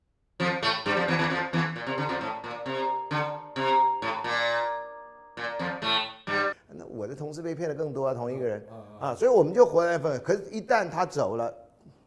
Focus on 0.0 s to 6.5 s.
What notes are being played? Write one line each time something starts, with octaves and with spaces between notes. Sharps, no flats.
F2 F3
A2 A3
G2 G3
F2 F3
E2 E3
E2 E3
F2 F3
E2 E3
A#2
C3
D3
F2 F3
A2
A#2
C3
D3
C3
A2
A#2
A#2
F2 F3
A2 A3
G2 G3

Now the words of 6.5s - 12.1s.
那我的同事被骗的更多啊，同一个人啊，所以我们就活在氛围，可是一旦他走了。